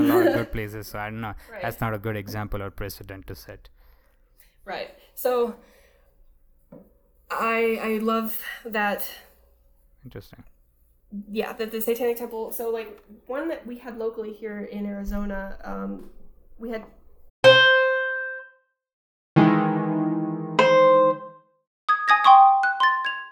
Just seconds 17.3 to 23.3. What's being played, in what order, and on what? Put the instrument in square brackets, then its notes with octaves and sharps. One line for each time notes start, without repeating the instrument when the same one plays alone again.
[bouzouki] C5
[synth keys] D#3 E3 G#3
[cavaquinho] C5
[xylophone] D#6 G#6
G#5 D#6 G#6 A#6
G5 C6 C#6 D#6
F#6
C6 A6
G#6 F7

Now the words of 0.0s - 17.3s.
lot of good places. So I don't know. Right. That's not a good example or precedent to set. Right. So I I love that Interesting. yeah, that the Satanic Temple so like one that we had locally here in Arizona, um we had